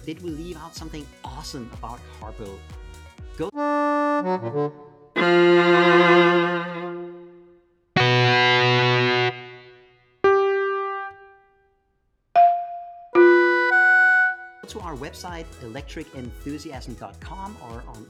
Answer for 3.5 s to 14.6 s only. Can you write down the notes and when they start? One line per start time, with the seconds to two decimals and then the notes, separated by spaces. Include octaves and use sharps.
3.55 D4
4.21 F#3
4.39 A#2
4.51 D3
5.16 F3 F4
7.97 F#4 B4
10.24 G4
12.36 F5
13.15 F4 B4
13.71 F#5